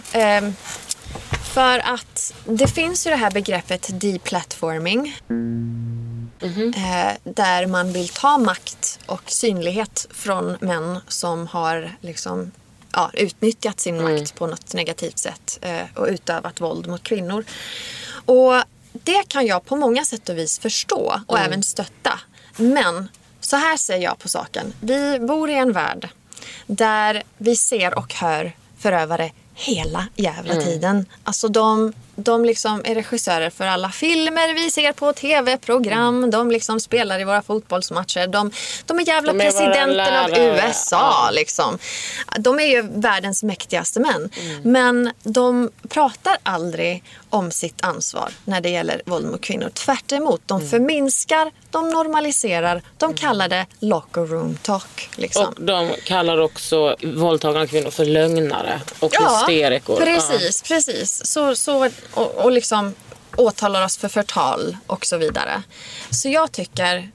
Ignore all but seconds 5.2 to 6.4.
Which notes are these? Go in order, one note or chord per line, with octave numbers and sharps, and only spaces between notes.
A#2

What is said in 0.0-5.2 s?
Ehm, för att det finns ju det här begreppet deplatforming.